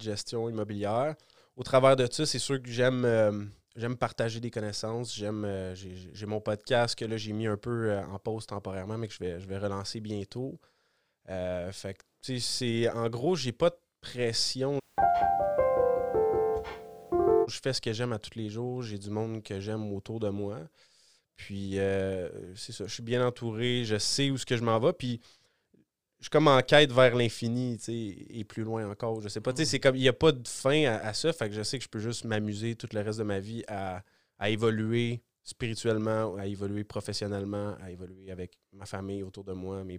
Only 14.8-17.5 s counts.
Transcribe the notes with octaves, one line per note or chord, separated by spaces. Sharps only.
G5
F5
G5
D5
C5
B4
B4
A4
A4
F4
G4
A4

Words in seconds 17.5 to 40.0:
Je fais ce que j'aime à tous les jours. J'ai du monde que j'aime autour de moi. Puis, c'est ça, je suis bien entouré. Je sais où ce que je m'en vais. Puis, je suis comme en quête vers l'infini, tu sais, et plus loin encore. Je sais pas, tu sais, c'est comme, il n'y a pas de fin à, à ça, fait que je sais que je peux juste m'amuser tout le reste de ma vie à, à évoluer spirituellement, à évoluer professionnellement, à évoluer avec ma famille autour de moi, mes